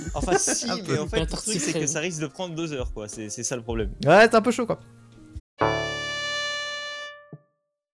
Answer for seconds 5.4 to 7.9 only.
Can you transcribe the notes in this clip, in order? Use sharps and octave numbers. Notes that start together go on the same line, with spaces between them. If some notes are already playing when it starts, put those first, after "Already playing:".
D2 A2 D5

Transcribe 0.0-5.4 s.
enfin si, mais peu. en fait, le truc c'est que ça risque de prendre deux heures, quoi. C'est, c'est ça le problème. Ouais, c'est un peu chaud quoi.